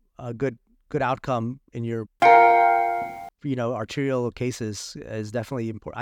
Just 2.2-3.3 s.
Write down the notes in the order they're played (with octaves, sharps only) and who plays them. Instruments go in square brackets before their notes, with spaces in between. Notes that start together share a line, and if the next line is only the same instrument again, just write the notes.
[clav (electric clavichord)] F4 A#4 [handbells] F5 C#7 [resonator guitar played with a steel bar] G5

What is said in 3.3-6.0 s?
you know arterial cases is definitely important.